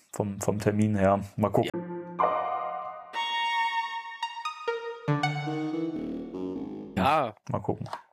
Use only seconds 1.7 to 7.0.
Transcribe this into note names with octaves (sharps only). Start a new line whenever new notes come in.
F3
D#5 F5 F#5 C6 D6
A#5 C#6
A#5
D#6
A#4
D3
F#5
D#3
E3
D#1
F#2
G#1